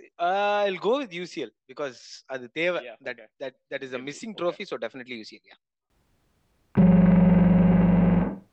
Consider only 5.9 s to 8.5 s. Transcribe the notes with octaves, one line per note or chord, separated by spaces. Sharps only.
G#1 F3 G3